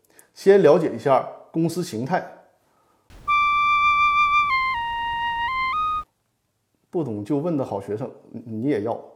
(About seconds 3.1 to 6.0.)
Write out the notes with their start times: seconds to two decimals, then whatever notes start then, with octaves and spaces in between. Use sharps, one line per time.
3.28 D6
4.50 C6
4.74 A#5
5.48 C6
5.73 D#6